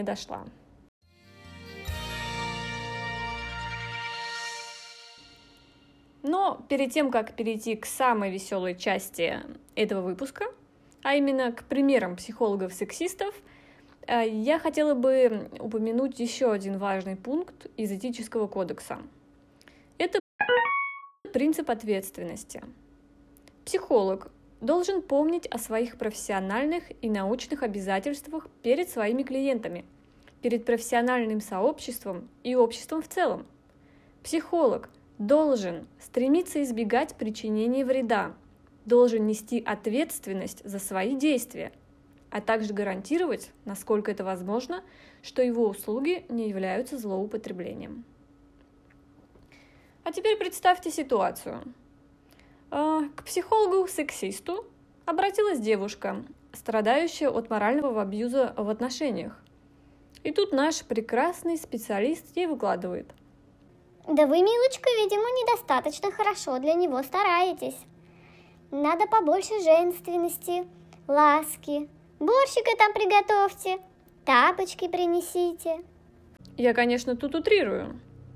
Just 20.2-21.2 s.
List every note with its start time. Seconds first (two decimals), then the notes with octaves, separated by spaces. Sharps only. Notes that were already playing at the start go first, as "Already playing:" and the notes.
20.41 G#5
20.49 B4
20.57 A#5
20.65 C#6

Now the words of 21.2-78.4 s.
принцип ответственности. Психолог должен помнить о своих профессиональных и научных обязательствах перед своими клиентами, перед профессиональным сообществом и обществом в целом. Психолог должен стремиться избегать причинения вреда, должен нести ответственность за свои действия, а также гарантировать, насколько это возможно, что его услуги не являются злоупотреблением. А теперь представьте ситуацию– к психологу-сексисту обратилась девушка, страдающая от морального абьюза в отношениях. И тут наш прекрасный специалист ей выкладывает. Да вы, милочка, видимо, недостаточно хорошо для него стараетесь. Надо побольше женственности, ласки. Борщика там приготовьте, тапочки принесите. Я, конечно, тут утрирую,